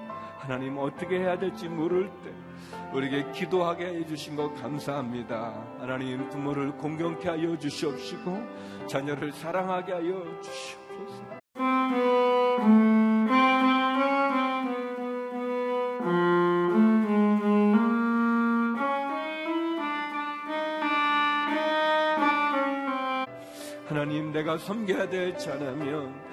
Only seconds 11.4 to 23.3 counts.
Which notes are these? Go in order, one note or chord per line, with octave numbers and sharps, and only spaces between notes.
C4
B3
A3
C4
C4
C#4
C4
B3
B3
B3
F3
A3
G#3
G#3
A#3
C#4
D#4
E4
D4
D4
D#4
D4
D#4
D4
C#4
C4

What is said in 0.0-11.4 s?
하나님 어떻게 해야 될지 모를 때 우리에게 기도하게 해주신 것 감사합니다. 하나님 부모를 공경케 하여 주시옵시고 자녀를 사랑하게 하여 주시옵소서.